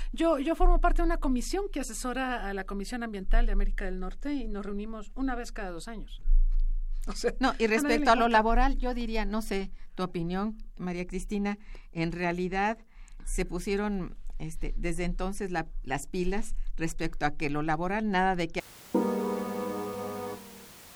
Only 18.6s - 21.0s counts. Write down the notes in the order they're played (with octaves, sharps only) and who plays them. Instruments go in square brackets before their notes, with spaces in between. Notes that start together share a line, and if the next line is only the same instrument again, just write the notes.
[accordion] G#2 B3 [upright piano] G3 A#3 B4